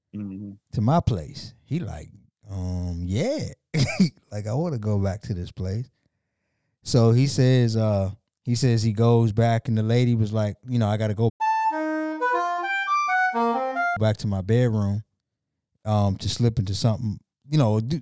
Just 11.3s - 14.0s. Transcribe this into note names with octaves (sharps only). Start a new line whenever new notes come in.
A5
D#4
B4
F4
G5
D6
F#5
A#3
C4
F5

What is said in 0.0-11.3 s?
hmm to my place. He like, um, yeah. like I want to go back to this place. So he says, uh, he says he goes back and the lady was like, you know, I gotta go